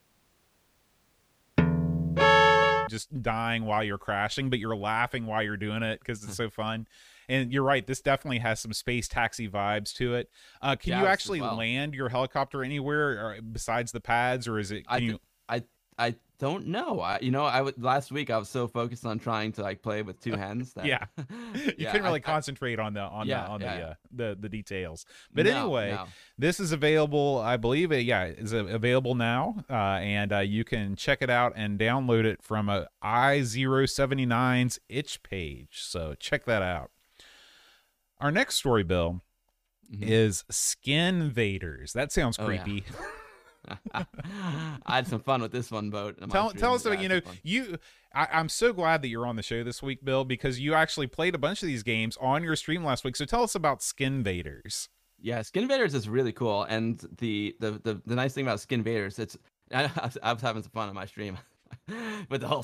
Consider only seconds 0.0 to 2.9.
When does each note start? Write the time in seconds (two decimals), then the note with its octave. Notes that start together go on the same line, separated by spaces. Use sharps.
1.58 E2 D3
2.19 A4 C#5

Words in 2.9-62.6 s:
just dying while you're crashing but you're laughing while you're doing it because it's so fun and you're right this definitely has some space taxi vibes to it uh, can Yeah, you actually well. land your helicopter anywhere besides the pads or is it I, th- you I I don't know. I, you know, I would last week I was so focused on trying to like play with two hands that yeah. You Yeah, couldn't really I- I- concentrate on the on Yeah, the on yeah, the uh, the the details. But No, anyway no. this is available i believe it yeah is available now uh, and uh, you can check it out and download it from a i079's itch page. So check that out. Our next story bill is skin invaders that sounds Mm-hmm. Oh, creepy I had some fun with this one, boat. tell, tell us about you know you I, i'm so glad that you're on the show this week bill because you actually played a bunch of these games on your stream last week. So tell us about skin invaders Yeah, Skin Invaders is really cool, and the the the, the nice thing about Skin Invaders, it's I I was having some fun on my stream with the whole